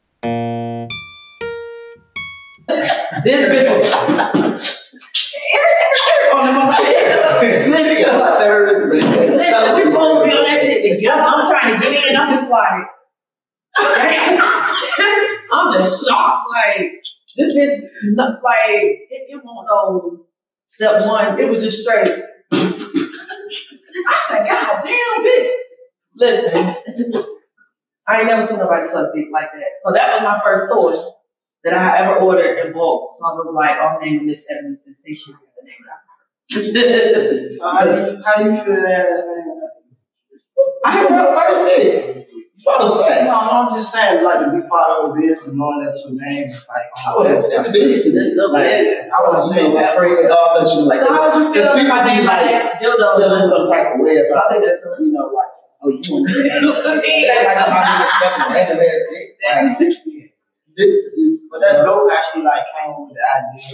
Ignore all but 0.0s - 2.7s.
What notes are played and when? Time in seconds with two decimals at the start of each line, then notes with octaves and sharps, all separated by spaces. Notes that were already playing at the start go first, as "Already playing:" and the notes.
0.23 A#2
0.90 D6
1.41 A#4
2.16 C#6